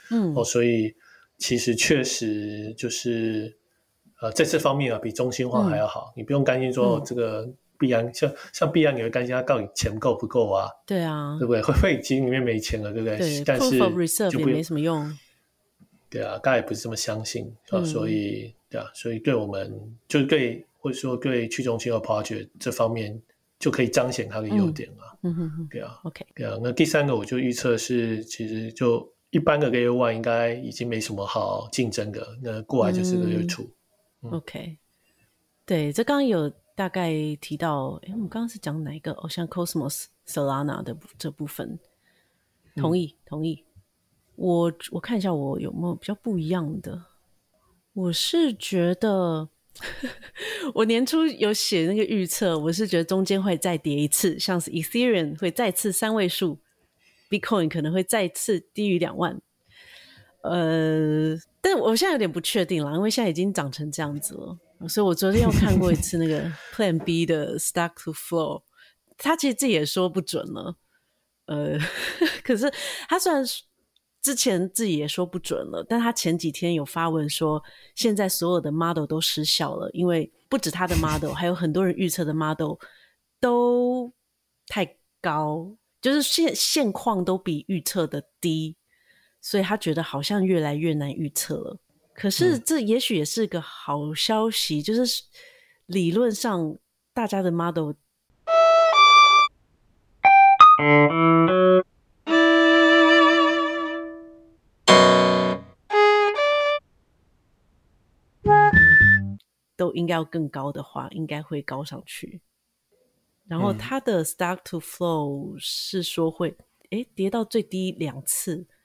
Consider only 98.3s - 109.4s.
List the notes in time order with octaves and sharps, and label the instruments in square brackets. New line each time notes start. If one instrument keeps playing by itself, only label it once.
[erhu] E5
D6
[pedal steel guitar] G5
D#6
D3
E3
F#3
[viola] E4 D5
[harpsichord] F#2 B2 C6
[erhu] G#4
D5
[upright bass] D3 [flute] G#4
[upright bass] E2 D#3 [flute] A6
[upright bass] G2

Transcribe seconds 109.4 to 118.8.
都应该要更高的话，应该会高上去。然后它的 stock to flow 是说会 诶跌到最低两次，